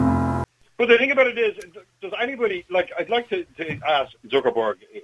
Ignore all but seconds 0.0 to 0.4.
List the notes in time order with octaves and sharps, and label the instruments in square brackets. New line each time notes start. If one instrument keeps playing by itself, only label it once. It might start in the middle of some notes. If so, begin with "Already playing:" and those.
Already playing: [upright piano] F1 F2 C3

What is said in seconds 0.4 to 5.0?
But the thing about it is, does anybody like? I'd like to, to ask Zuckerberg